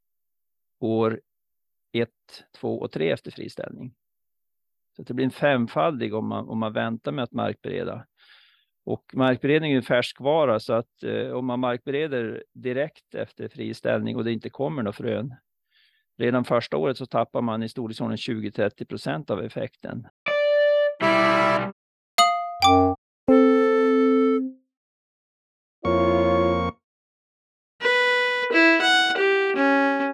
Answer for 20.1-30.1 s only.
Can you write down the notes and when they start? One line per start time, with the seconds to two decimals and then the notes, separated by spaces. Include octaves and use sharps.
20.28 D5
21.02 B1 G3 E4 D5 E5
22.18 F5 D#6 F#7
22.62 F#2 G5 D6
23.28 C4 A4
25.85 F2 A#3 E4 F4 C#5 C#6
27.82 B4
28.52 E4
28.81 F#5
29.17 G4
29.56 C#4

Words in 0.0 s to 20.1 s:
år ett, två och tre efter friställning. Så det blir en femfaldig om man, om man väntar med att markbereda. Och markberedning är en färskvara så att eh, om man markbereder direkt efter friställning och det inte kommer några frön. Redan första året så tappar man i storleksordningen 20-30 procent av effekten.